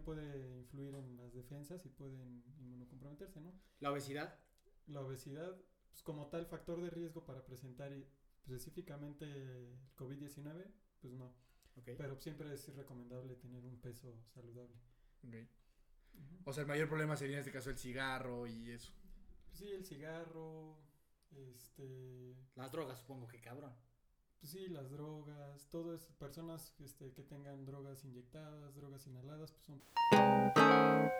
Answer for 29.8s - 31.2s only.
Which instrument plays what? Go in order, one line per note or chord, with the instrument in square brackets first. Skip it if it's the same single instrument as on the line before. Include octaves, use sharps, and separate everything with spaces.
[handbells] A#5
[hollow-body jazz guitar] C2 G#3 [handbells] B4 G5
[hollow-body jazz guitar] D#3 A3 C#4 [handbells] D#6 E6 G6
[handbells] C5 F#5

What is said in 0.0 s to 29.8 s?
puede influir en las defensas y pueden inmunocomprometerse, ¿no? La obesidad. La obesidad, pues como tal factor de riesgo para presentar específicamente el COVID-19, pues no. Ok. Pero siempre es recomendable tener un peso saludable. Ujú. O sea, el mayor problema sería en este caso el cigarro y eso. Pues sí, el cigarro, este, Las drogas, supongo que cabrón. Pues sí, las drogas, todo es personas este, que tengan drogas inyectadas, drogas inhaladas, pues son